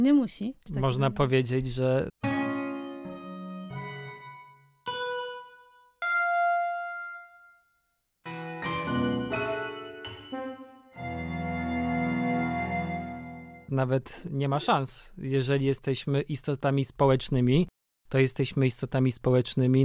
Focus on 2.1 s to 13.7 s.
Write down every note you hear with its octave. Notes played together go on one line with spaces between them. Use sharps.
C#4 F4 D#5
F#3 D#5
C#3 F#5 B5
B4
F5
E3 F#4 B4
F#2 E3 D5 C6 A#6
C#2 B2 F#6
D4 F#4 G#4 A4 E5 D#7
F#7
C4
E2 B2 E3 F#3 F5 C7